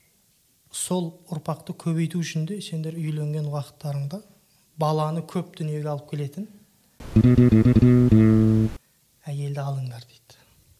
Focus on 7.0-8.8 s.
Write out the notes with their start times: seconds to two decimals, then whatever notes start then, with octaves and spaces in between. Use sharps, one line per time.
7.16 A2
7.24 B2
7.38 B2
7.52 A2
7.65 B2
7.76 A2
7.82 B2
8.12 A2